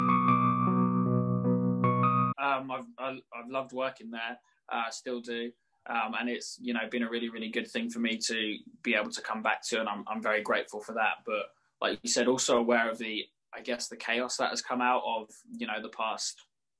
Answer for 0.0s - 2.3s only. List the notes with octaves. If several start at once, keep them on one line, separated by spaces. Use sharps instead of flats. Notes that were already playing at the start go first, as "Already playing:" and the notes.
Already playing: B2 F#3 B3 D6 D#6
C#6
B2 D6
F#3 B3
B2
F#3 B3
B2 C#6
D#6